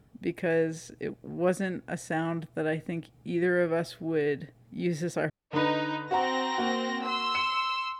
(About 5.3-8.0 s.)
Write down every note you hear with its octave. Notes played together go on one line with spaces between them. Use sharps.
D3 D#4 B4
C4 F#4 F#5 A#5 A#6
A#3 F#4
C6 E6
C#7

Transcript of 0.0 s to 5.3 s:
because it wasn't a sound that I think either of us would use as our